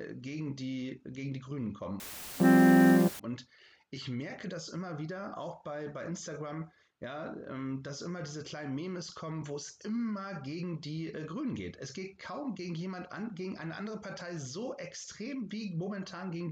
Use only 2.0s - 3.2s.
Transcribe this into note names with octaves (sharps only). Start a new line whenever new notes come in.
F3 G3 C4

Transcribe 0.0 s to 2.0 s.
äh, gegen die, gegen die Grünen kommen.